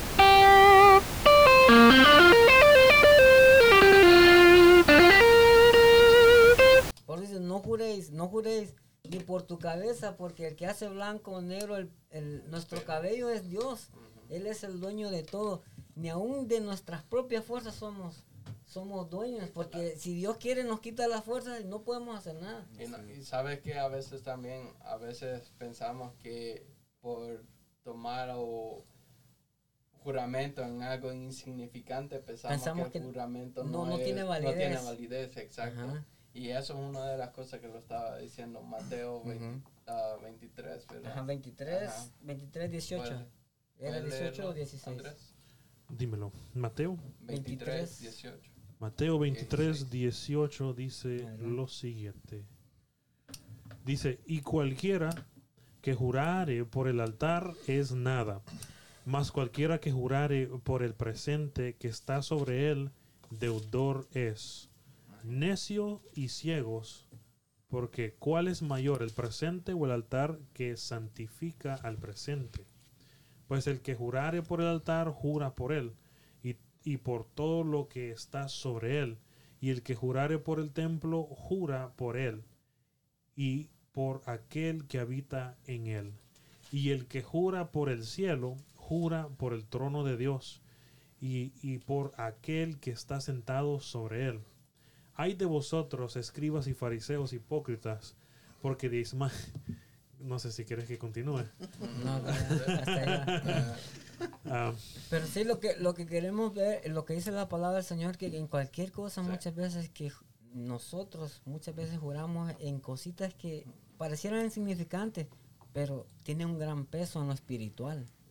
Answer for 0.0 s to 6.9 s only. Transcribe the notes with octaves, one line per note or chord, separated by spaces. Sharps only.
G4
D5
C5
A#3
C4
D4
F4
A#4
C5
D5
C5
D5
D5
C5
A#4
G4
G4
G4
F4
D4
F4
G4
A#4
A#4
C5